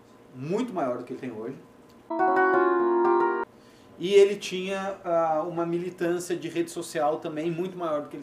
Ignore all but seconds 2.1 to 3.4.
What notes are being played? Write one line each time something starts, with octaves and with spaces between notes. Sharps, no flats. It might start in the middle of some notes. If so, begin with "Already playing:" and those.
Already playing: A#3 E4
F#4
C#4
F#4
C#4 F4
A#3
F4 G4
A#4